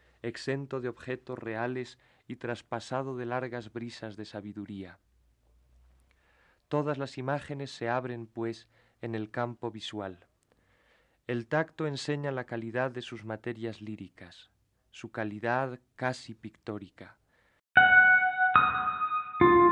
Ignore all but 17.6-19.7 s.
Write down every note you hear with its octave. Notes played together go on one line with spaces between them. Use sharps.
F#5
D#6
F4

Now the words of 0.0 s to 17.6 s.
exento de objetos reales y traspasado de largas brisas de sabiduría. Todas las imágenes se abren, pues, en el campo visual. El tacto enseña la calidad de sus materias líricas, su calidad casi pictórica,